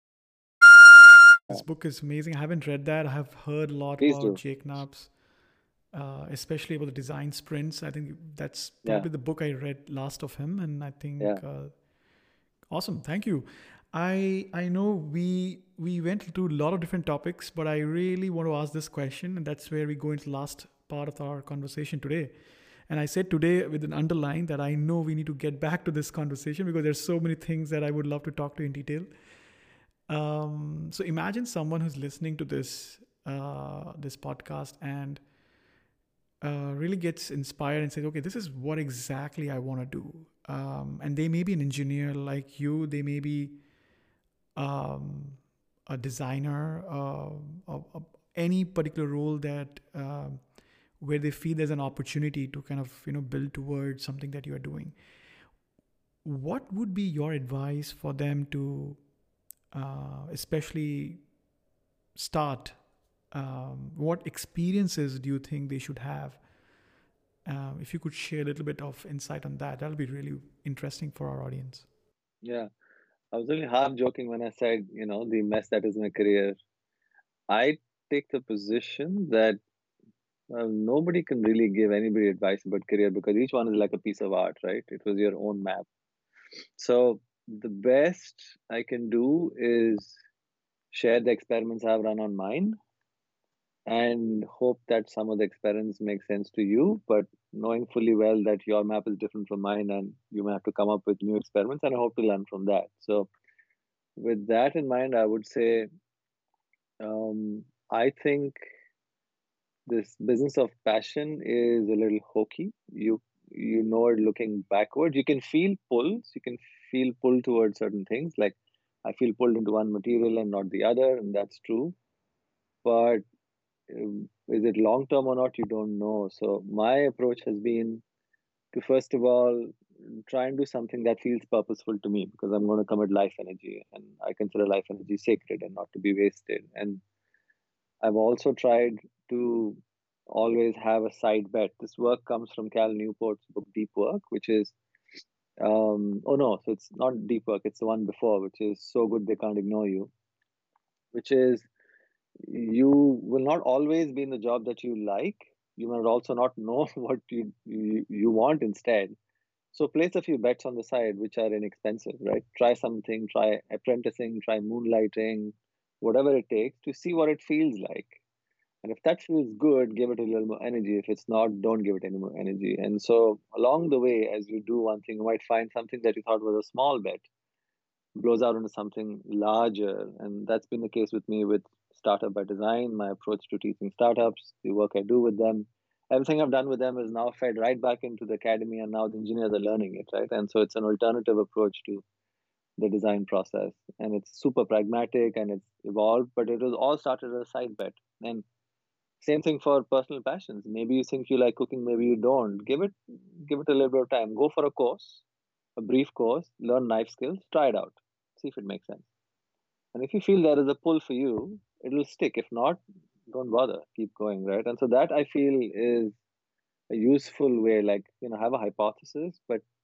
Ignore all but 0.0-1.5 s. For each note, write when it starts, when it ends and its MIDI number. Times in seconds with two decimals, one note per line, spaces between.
0.62 1.32 89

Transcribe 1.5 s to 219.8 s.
this book is amazing. I haven't read that. I have heard a lot Please about do. Jake Knapp's, uh, especially about the design sprints. I think that's probably the book I read last of him, and I think uh, awesome. Thank you. I I know we we went to a lot of different topics, but I really want to ask this question, and that's where we go into the last part of our conversation today. And I said today with an underline that I know we need to get back to this conversation because there's so many things that I would love to talk to in detail. Um, so imagine someone who's listening to this uh, this podcast and uh, really gets inspired and says, "Okay, this is what exactly I want to do." Um, and they may be an engineer like you. They may be um, a designer, uh, any particular role that um, where they feel there's an opportunity to kind of you know build towards something that you are doing. What would be your advice for them to, uh, especially, start? Um, what experiences do you think they should have? Um, if you could share a little bit of insight on that, that'll be really interesting for our audience. Yeah. I was only half joking when I said, you know, the mess that is my career. I take the position that well, nobody can really give anybody advice about career because each one is like a piece of art, right? It was your own map. So the best I can do is share the experiments I've run on mine and hope that some of the experiments make sense to you, but knowing fully well that your map is different from mine and you may have to come up with new experiments, and I hope to learn from that. So, with that in mind, I would say um, I think this business of passion is a little hokey. You you know it looking backward. You can feel pulls. You can feel pulled towards certain things. Like I feel pulled into one material and not the other, and that's true. But is it long term or not? You don't know. So my approach has been to first of all try and do something that feels purposeful to me because I'm going to commit life energy, and I consider life energy sacred and not to be wasted. And I've also tried to always have a side bet. This work comes from Cal Newport's book Deep Work, which is um, oh no, so it's not Deep Work, it's the one before, which is So Good They Can't Ignore You, which is you will not always be in the job that you like. You might also not know what you, you, you want instead. So place a few bets on the side which are inexpensive, right? Try something, try apprenticing, try moonlighting, whatever it takes to see what it feels like. And if that feels good, give it a little more energy. If it's not, don't give it any more energy. And so along the way, as you do one thing, you might find something that you thought was a small bet blows out into something larger. And that's been the case with me with Startup by Design, my approach to teaching startups, the work I do with them. Everything I've done with them is now fed right back into the academy, and now the engineers are learning it, right? And so it's an alternative approach to the design process. And it's super pragmatic and it's evolved, but it was all started as a side bet. And same thing for personal passions. Maybe you think you like cooking, maybe you don't. Give it give it a little bit of time. Go for a course, a brief course, learn knife skills, try it out. See if it makes sense. And if you feel there is a pull for you, it'll stick. If not, don't bother. Keep going, right? And so that I feel is a useful way, like, you know, have a hypothesis, but